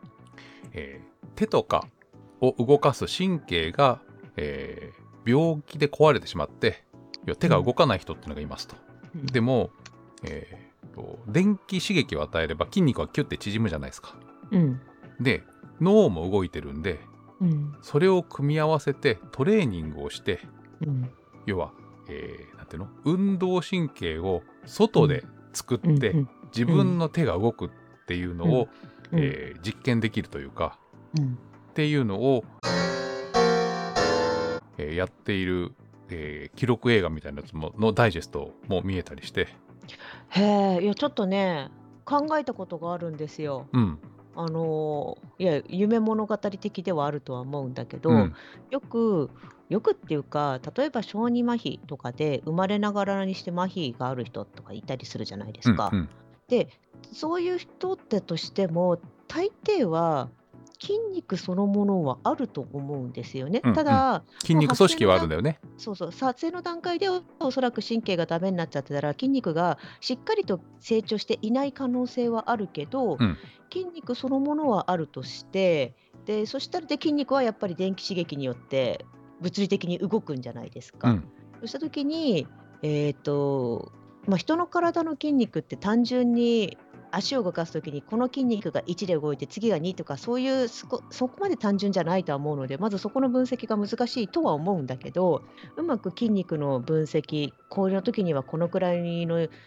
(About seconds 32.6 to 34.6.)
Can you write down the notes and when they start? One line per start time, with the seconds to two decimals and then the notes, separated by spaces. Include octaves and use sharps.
32.63 F2 C4 C#4 D#4 D#6
32.76 C3 C#4
33.34 F3 A#3 C4 F#4 G4
33.96 E2 G#2 F4 A4 F5 A#5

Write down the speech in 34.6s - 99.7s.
えーやっている、えー記録映画みたいなやつものダイジェストも見えたりして、へえいやちょっとね考えたことがあるんですよ。うんあのーいや夢物語的ではあるとは思うんだけど、うんよくよくっていうか例えば小児麻痺とかで生まれながらにして麻痺がある人とかいたりするじゃないですか。うんうんでそういう人ってとしても大抵は筋肉そのものはあると思うんですよね。うんうんただ、筋肉組織はあるんだよね。そうそう撮影の段階でおそらく神経がダメになっちゃってたら筋肉がしっかりと成長していない可能性はあるけど、うん筋肉そのものはあるとしてでそしたらで筋肉はやっぱり電気刺激によって物理的に動くんじゃないですか。うんそうした時に、えーとまあ、人の体の筋肉って単純に 足を動かす時にこの筋肉が1で動いて次が2とかそういうそこそこまで単純じゃないとは思うのでまずそこの分析が難しいとは思うんだけど うまく筋肉の分析こういう時にはこのくらいの